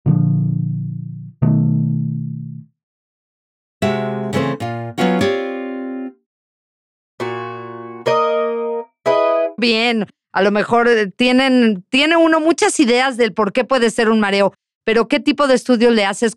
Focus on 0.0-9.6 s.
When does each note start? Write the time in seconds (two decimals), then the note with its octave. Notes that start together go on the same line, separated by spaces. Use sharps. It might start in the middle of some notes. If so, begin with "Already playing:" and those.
0.06 A#2 D3 F3
1.42 B2 D#3 A3
3.82 C3 G#3 F#4 G4 E5
4.33 C#3 E3 A3 C4 C5
4.60 A#2 F4
4.98 F#3 G#3 B3 C#4 F4 F#4
5.21 C4 F4 G4 C#5 D5
7.20 A#2 F#4
8.06 A#3 A#4 D#5
9.06 E4 G#4 B4 D#5